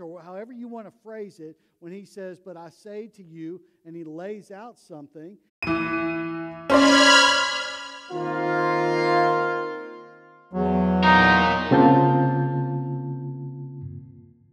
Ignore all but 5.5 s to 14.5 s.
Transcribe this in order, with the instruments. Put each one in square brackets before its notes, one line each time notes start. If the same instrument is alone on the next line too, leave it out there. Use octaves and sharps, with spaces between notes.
[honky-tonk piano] E3 D#7
[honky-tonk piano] C#4 C5 D5 [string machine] B5 F6 G#6
[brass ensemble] D#3 A#3 C4 F4
[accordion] E2 F#3
[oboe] D#4 [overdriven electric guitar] F4 A#4
[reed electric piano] C#3 A#3 C4 F4 A5 G6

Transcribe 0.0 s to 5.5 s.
or however you want to phrase it, when he says, But I say to you, and he lays out something,